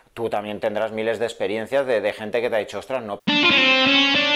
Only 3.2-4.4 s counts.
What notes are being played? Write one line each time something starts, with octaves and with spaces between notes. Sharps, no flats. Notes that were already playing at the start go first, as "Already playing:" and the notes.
D4
F4
C#4
C4
C#4
D4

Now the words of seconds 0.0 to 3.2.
tú también tendrás miles de experiencias de, de gente que te ha dicho, ostras, no